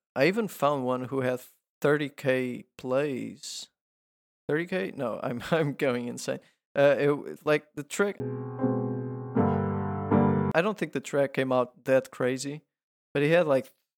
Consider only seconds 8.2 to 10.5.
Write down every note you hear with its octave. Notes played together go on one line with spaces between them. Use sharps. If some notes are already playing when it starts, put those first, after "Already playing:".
Already playing: B2 G#3 C4
B2 G#3 C4
G2 D3 G3 A#3
G2 D3 G3 A#3